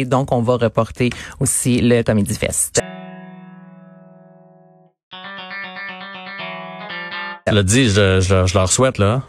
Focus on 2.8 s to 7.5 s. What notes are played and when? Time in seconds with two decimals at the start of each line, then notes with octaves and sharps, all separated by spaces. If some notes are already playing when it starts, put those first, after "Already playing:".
Already playing: E3 F#3
5.13 F#3
5.24 G3
5.38 F#3
5.51 G3
5.64 F#3
5.76 G3
5.89 F#3
6.01 G3
6.15 F#3
6.26 G3
6.39 E3 F#3
6.81 G#3
6.90 F3 G3
7.11 F3 G3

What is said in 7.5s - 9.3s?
Tu l'as dit, je, je, je leur souhaite là.